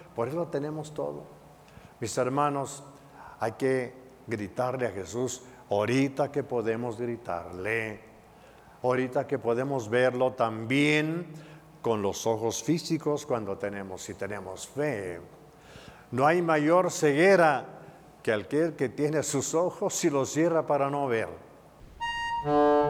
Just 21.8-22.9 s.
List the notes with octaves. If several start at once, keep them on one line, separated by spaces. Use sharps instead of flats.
A#5
D3